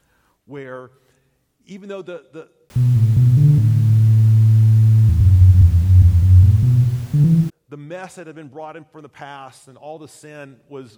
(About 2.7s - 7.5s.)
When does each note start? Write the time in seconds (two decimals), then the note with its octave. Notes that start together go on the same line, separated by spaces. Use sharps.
2.76 B2
2.96 A2
3.17 B2
3.37 D3
3.58 A2
5.09 E2
5.20 F#2
5.41 F#2
5.54 F#2
5.61 E2
5.82 F#2
6.02 E2
6.22 F#2
6.42 A2
6.63 B2
7.13 D3
7.24 E3